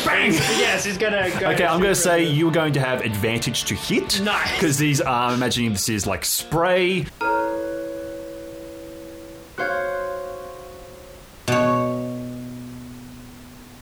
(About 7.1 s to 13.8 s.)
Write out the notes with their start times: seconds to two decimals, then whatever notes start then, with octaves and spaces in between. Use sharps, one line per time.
7.21 E4 A4 B4 C#5 A#5 F6
9.58 F#4 C5 C#5 F5 F#6
11.48 B2 C#5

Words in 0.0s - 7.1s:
Bang! yes, he's gonna go. Okay, I'm going to say for you are going to have advantage to hit. Nice. Because these are, I'm imagining this is like spray.